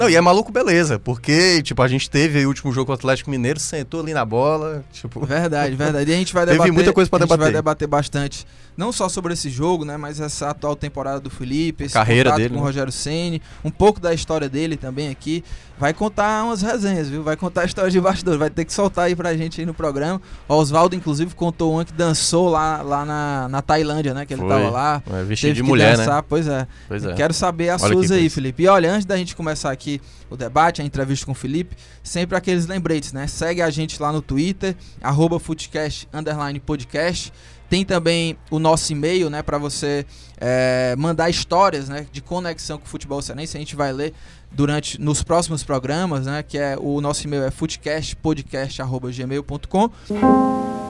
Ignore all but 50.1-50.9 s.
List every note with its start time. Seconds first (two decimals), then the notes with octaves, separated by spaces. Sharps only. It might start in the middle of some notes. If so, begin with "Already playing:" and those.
Already playing: G#3
50.22 C4
50.28 G#3